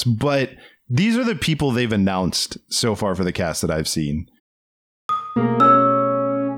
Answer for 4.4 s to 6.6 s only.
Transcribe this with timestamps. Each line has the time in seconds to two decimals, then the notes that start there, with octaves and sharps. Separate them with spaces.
5.09 D#6
5.36 B2 A3 A#3 G#4
5.60 C#4 E6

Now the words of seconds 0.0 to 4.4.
But these are the people they've announced so far for the cast that I've seen.